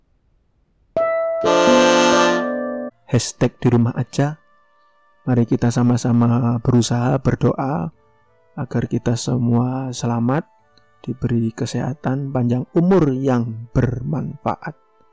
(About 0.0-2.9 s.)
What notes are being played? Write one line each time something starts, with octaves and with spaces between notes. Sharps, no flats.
E5
F3 D4 A4 C5 D#5
B3 C5
D5